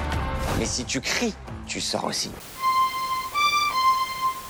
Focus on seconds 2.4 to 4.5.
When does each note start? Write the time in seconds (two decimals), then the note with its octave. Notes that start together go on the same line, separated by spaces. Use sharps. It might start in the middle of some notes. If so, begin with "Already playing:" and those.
2.61 C6
3.34 D6
3.72 C6